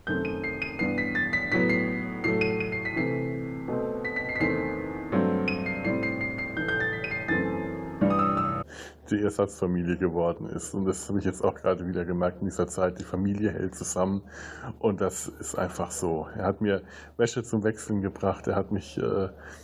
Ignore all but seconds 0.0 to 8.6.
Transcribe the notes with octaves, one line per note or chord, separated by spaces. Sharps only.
F#2 D#3 A3 C4 G6
D#7
C7
D#7
G2 E3 B3 C7
B6
A6
B6
A2 F#3 B3 B6
C7
A2 F#3 A3 C7
D#7
D#7
C7
B6
C3 E3 A3 C7
B2 A3 C4
B6
B6
C7
B6
E2 D#3 A3 C4 C7
G2 F#3 A3 C4
D#7
C7
A2 G3 C4 C7
C7
C7
C7
A2 E3 A3 G6
G6
A6
B6
D#7
C7
F#2 E3 A3 C4 A6
G2 E3 G3
D#6
E6
E6